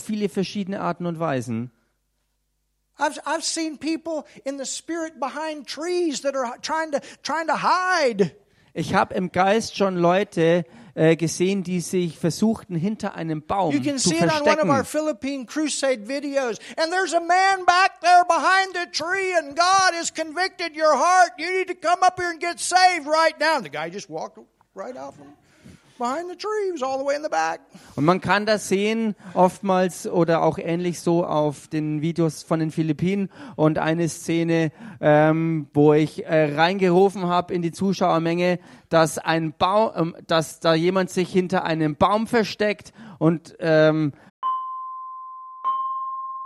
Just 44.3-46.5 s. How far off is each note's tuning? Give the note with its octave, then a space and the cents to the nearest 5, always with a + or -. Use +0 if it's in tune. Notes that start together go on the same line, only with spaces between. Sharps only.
C6 -10
C6 +20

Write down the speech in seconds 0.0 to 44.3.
viele verschiedene Arten und Weisen. Ich habe im Geist schon Leute äh, gesehen, die sich versuchten, hinter einem Baum You can zu see it on one of our verstecken. Philippine crusade videos. And there's a man back there behind the tree, and God has convicted your heart. You need to come up here and get saved right now. And the guy just walked right out from behind the tree. He was all the way in the back. Und man kann das sehen, oftmals oder auch ähnlich so auf den Videos von den Philippinen. Und eine Szene, ähm, wo ich äh, reingerufen habe in die Zuschauermenge, dass ein Baum, ähm, dass da jemand sich hinter einem Baum versteckt und ähm,